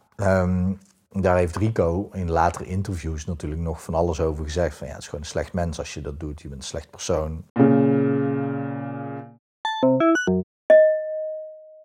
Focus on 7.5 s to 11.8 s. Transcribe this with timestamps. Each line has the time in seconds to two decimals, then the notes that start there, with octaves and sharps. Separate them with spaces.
7.56 A#2 C#3
9.65 A5
9.83 C3
10.00 E4
10.15 F#6
10.27 F#2
10.70 D#5